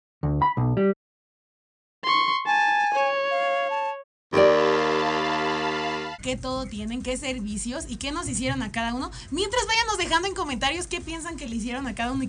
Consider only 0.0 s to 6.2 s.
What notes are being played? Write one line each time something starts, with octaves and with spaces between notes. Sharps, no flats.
D2
B5
B1
G3
C6 C#6
G#5 A5
C#5
F5
A5
D#2 G4 A#4 D5 F5 A5 B5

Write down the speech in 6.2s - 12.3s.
qué todo tienen, qué servicios y qué nos hicieron a cada uno. Mientras váyanos dejando en comentarios qué piensan que le hicieron a cada uno y